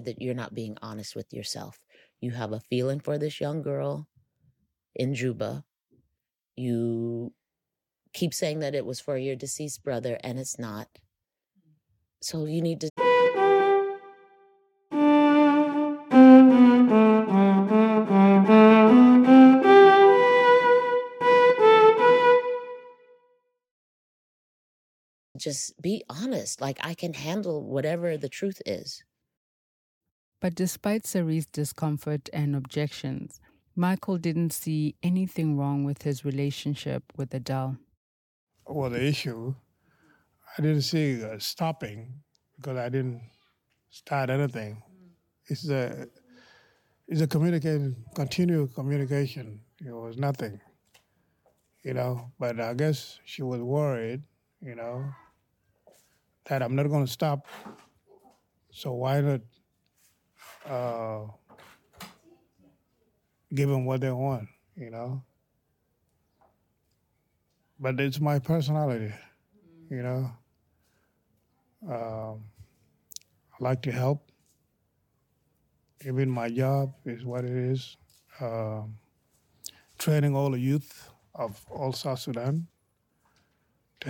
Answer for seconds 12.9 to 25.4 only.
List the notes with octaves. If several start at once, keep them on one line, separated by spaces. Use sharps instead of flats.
B4
G4
D4
C4
B3
A3
G3
A3
G3
A3
B3
C4
G4
B4
B4
A4
B4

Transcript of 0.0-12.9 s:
that you're not being honest with yourself. You have a feeling for this young girl in Juba. You keep saying that it was for your deceased brother, and it's not. So you need to